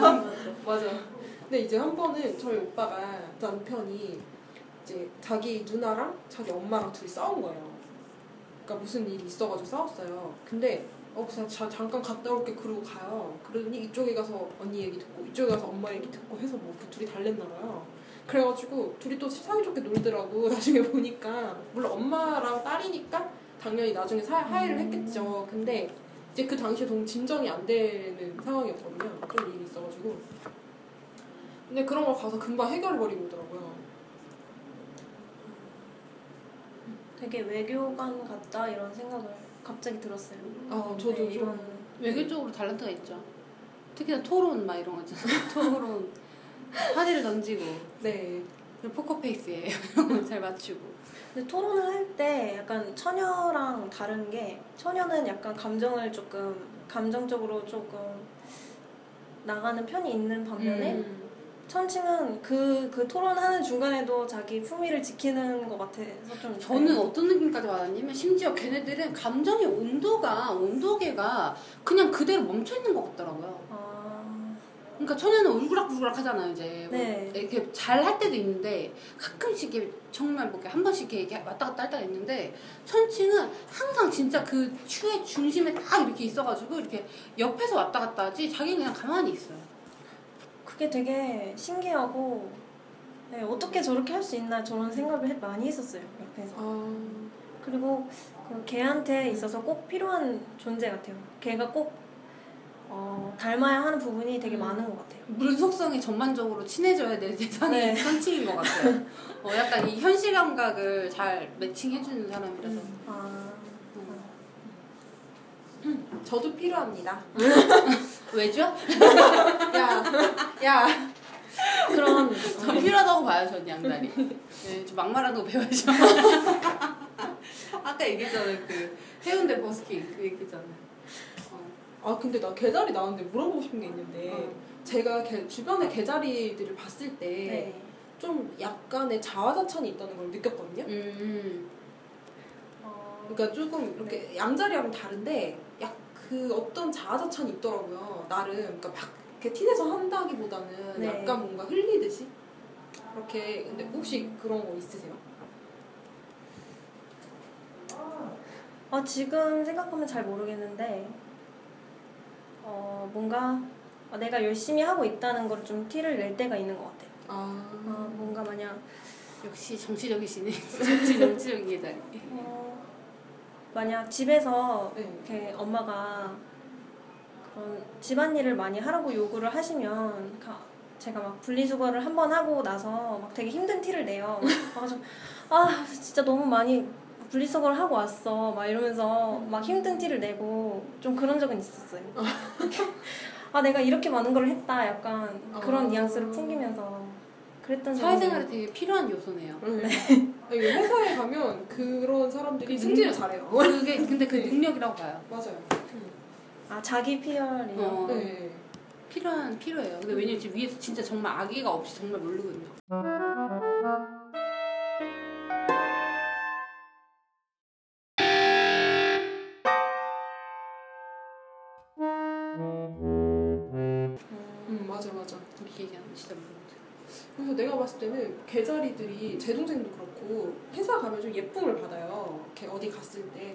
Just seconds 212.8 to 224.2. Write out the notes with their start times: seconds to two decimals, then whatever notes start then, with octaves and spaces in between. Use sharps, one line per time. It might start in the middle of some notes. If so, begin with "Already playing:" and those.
212.91 F#3
213.03 E4
213.19 F#4
213.36 B3
213.49 G3
213.60 A4
213.83 A#3
214.34 D#4 E5
215.00 D2 C#4 D#4
215.50 F#5
215.69 C5 A5
218.20 F4 G4
219.65 C5 F#5 A5 D6 D#6 A#6
221.99 D#4
222.56 E3
222.96 E2
223.69 C3